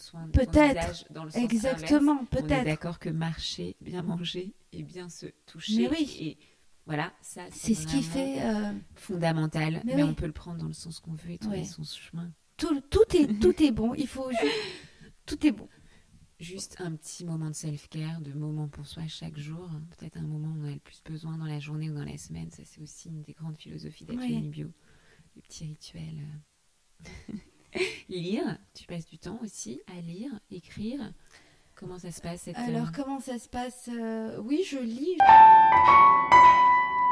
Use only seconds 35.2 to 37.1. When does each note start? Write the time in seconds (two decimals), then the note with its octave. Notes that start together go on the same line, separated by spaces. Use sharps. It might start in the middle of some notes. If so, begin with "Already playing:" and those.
Already playing: G5
35.29 A5
35.72 B5
35.88 C#6
36.32 B5